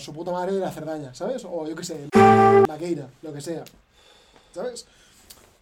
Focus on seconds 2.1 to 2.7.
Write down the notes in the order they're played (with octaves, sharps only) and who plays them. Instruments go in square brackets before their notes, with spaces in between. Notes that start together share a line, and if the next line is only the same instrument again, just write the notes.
[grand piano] A2 [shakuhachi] G4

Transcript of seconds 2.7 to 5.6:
Maqueira, lo que sea. ¿Sabes?